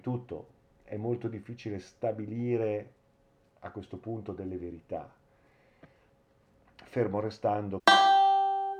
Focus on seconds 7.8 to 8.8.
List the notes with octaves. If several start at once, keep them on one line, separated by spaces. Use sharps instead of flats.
G4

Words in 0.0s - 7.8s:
tutto, è molto difficile stabilire a questo punto delle verità, fermo restando